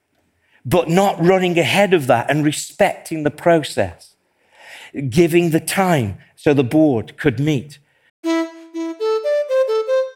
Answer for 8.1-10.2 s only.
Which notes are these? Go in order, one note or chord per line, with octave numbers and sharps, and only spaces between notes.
E4
E4
A4
D5
C5
A4
C5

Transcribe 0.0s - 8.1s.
but not running ahead of that and respecting the process, giving the time so the board could meet,